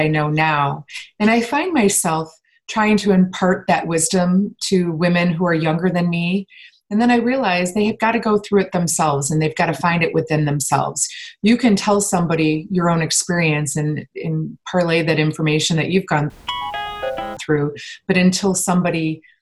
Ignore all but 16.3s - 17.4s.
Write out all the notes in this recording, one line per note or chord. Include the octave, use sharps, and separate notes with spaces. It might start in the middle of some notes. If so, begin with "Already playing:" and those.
B5 C#6
G#5
G#4 F5 G#5 G#6
F#5
C5 C#5 E5 G5
G#3 E4 G5